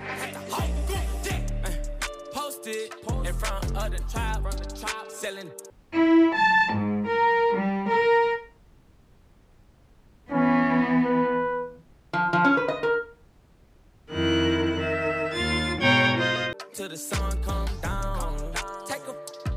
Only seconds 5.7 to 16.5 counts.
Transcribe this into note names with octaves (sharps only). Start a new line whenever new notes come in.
E4
A5
G#2
A#4
G3
A#4
E3 B3 C#4
B4
F3
F3
C#4
B4
D#5
A#4
F2 D#3 E4 F#6
D#3 E5
D#2 F4 A6
G#2 B2 C#5 G5 A#5 G#6
F4 C5 D#5